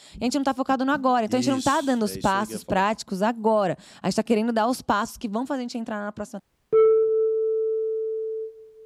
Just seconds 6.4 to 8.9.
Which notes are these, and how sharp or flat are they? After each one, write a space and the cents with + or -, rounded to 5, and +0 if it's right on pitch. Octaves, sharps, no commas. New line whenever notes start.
A4 +5